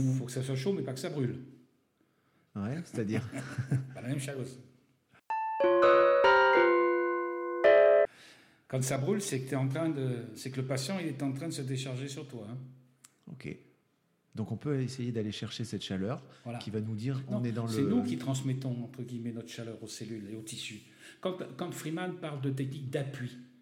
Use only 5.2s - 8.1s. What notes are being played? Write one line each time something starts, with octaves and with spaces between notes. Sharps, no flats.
A5
F4 C#5
B4 C#5 D#5 D#6 E6 F#6
G4 C5 A#5 B5 F6 A#6
F4 B4 C7
G#4 C5 D5 E5